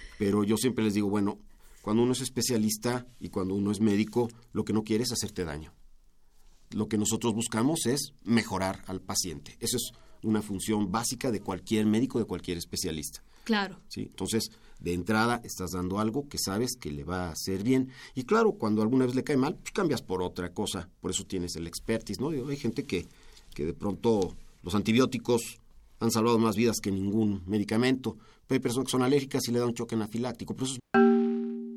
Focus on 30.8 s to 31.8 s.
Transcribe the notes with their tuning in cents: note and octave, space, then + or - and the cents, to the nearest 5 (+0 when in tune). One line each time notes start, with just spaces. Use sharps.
A#3 +0 G4 +0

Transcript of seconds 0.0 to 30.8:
Pero yo siempre les digo, bueno, cuando uno es especialista y cuando uno es médico, lo que no quiere es hacerte daño. Lo que nosotros buscamos es mejorar al paciente. Eso es una función básica de cualquier médico, de cualquier especialista. Claro. ¿sí? Entonces, de entrada estás dando algo que sabes que le va a hacer bien. Y claro, cuando alguna vez le cae mal, pues cambias por otra cosa. Por eso tienes el expertise, ¿no? Hay gente que, que de pronto los antibióticos han salvado más vidas que ningún medicamento. Pero hay personas que son alérgicas y le da un choque anafiláctico, pero eso es